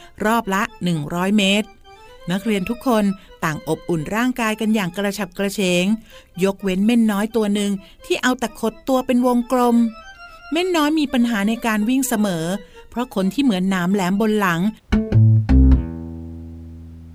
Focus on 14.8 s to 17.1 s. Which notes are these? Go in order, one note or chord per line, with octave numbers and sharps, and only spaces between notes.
A3
A2
C2
E2